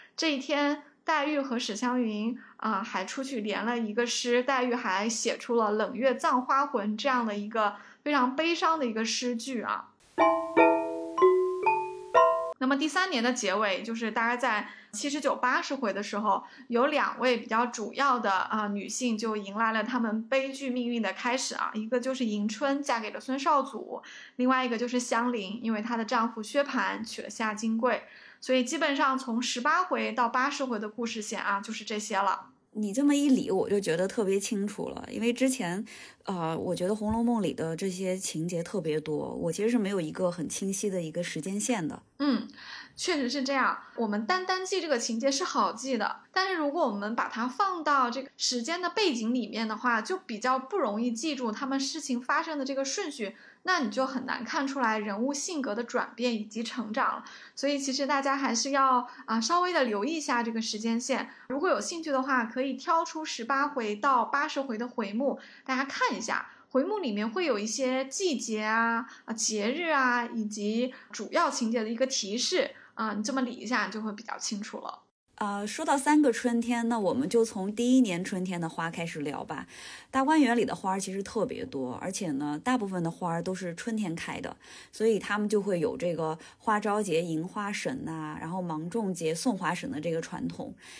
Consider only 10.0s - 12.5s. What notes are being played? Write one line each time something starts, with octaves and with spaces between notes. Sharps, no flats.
D#4 E4 E5 G#5 C6
E4 G#4 B4 E5 A5
F#4 C6
G#4 A5
B4 E5 B5 C6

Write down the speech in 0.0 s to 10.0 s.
这一天，黛玉和史湘云啊还出去连了一个诗，黛玉还写出了“冷月葬花魂”这样的一个非常悲伤的一个诗句啊。